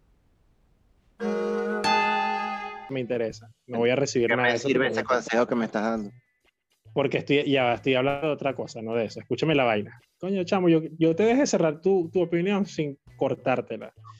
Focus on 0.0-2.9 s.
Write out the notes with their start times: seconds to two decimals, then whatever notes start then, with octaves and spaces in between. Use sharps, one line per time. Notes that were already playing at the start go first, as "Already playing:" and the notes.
1.20 F#3 G#3 A#4
1.84 G#4 G5 A5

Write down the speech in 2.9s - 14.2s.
me interesa. No voy a recibir nada me sirve ese consejo que me estás dando? Porque estoy, ya estoy hablando de otra cosa, no de eso. Escúchame la vaina. Coño, chamo, yo, yo te dejé cerrar tu, tu opinión sin cortártela.